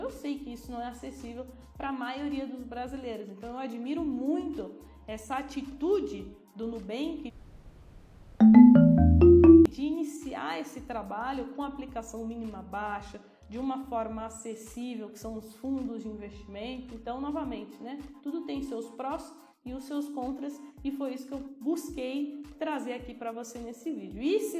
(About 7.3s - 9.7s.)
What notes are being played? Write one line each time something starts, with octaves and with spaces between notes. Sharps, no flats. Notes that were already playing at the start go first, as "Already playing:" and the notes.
A3
B3
E3
E2
F4
E4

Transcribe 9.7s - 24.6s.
de iniciar esse trabalho com aplicação mínima baixa, de uma forma acessível, que são os fundos de investimento. Então, novamente, né? Tudo tem seus prós e os seus contras, e foi isso que eu busquei trazer aqui para você nesse vídeo. E se